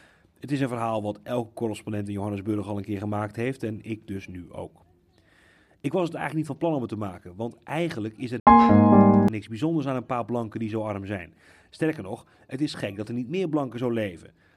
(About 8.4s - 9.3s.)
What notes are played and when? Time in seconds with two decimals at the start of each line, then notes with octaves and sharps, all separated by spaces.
8.47 A#3 G#5 C6
8.69 G#2
8.92 G3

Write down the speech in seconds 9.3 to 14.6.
niks bijzonders aan een paar blanken die zo arm zijn. Sterker nog, het is gek dat er niet meer blanken zo leven.